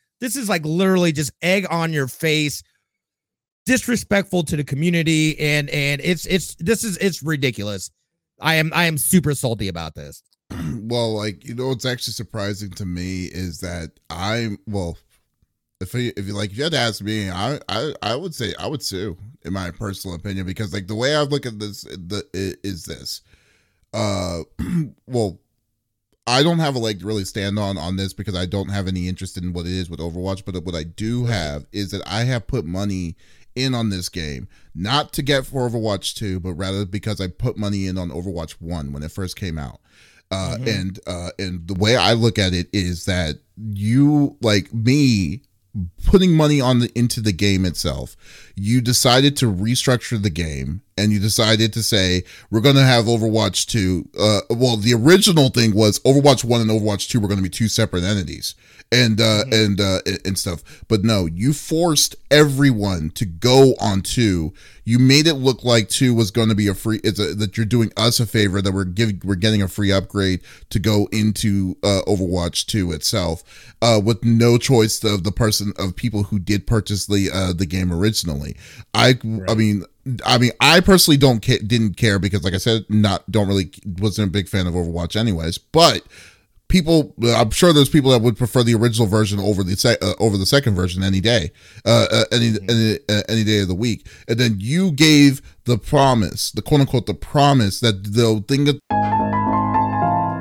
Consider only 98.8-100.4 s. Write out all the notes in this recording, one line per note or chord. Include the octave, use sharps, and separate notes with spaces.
G#1 G#5
A5
G#1
B5
G#1
C6
G#1 A5
G#5
E3 F5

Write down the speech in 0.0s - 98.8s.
this is like literally just egg on your face, disrespectful to the community, and and it's it's this is it's ridiculous. I am I am super salty about this. Well, like you know, what's actually surprising to me is that I'm well. If you, if you like, if you had to ask me, I, I I would say I would sue, in my personal opinion, because like the way I look at this, the is this, uh, well, I don't have a leg to really stand on on this because I don't have any interest in what it is with Overwatch. But what I do have is that I have put money in on this game, not to get for Overwatch 2, but rather because I put money in on Overwatch 1 when it first came out. Uh, mm-hmm. and uh, and the way I look at it is that you like me putting money on the into the game itself you decided to restructure the game and you decided to say we're going to have overwatch 2 uh, well the original thing was overwatch 1 and overwatch 2 were going to be two separate entities and uh mm-hmm. and uh and stuff but no you forced everyone to go on 2 you made it look like 2 was going to be a free it's a, that you're doing us a favor that we're giving we're getting a free upgrade to go into uh overwatch 2 itself uh with no choice of the person of people who did purchase the uh the game originally i right. i mean I mean, I personally don't ca- didn't care because, like I said, not don't really wasn't a big fan of Overwatch, anyways. But people, I'm sure there's people that would prefer the original version over the se- uh, over the second version any day, uh, uh, any mm-hmm. any, uh, any day of the week. And then you gave the promise, the quote unquote, the promise that the thing that,